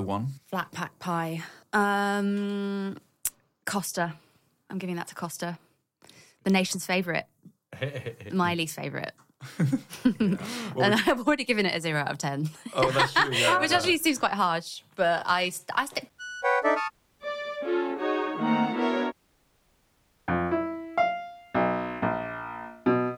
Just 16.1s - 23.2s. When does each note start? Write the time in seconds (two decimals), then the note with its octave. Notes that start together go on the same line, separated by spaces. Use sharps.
16.19 F#6
16.44 B4 C#5 F#5 G5
16.64 D4 D#4 A4 D5 E5
16.76 A5 C#6 D#6 F6
17.24 D5
17.64 C#4 F4 A4
18.00 D#4 F#4 G#4 C#5
18.40 D#3 A3 A#3 C4 F#5 A#5
18.75 B3 D4 E4 F#4 A#4 C#5
20.28 F2
20.51 E4
20.97 F5
21.54 B1
22.02 A#1
22.86 B2